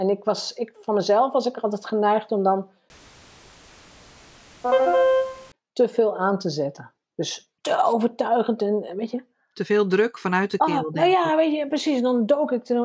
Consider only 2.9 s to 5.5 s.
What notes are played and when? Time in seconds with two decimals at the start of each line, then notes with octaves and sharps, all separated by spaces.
4.64 B3
4.72 C5
4.79 C4
4.86 F4
4.93 C5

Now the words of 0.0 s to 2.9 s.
en ik was, ik, van mezelf was ik altijd geneigd om dan